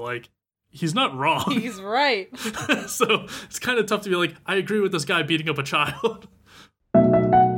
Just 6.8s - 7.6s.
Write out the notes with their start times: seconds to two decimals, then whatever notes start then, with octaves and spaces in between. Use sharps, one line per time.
6.94 B2 F#3 A3 D#4 E5
7.13 E5
7.33 F#5